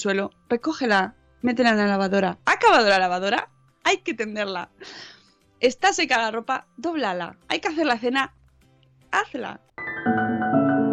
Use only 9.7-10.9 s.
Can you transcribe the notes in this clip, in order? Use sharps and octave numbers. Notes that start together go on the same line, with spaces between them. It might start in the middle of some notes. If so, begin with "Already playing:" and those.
B6
A6
G6
A2 F#5 F#6
F#5 F#6
A2
F#5 F#6
C#3 E5 E6
F#5 F#6
A3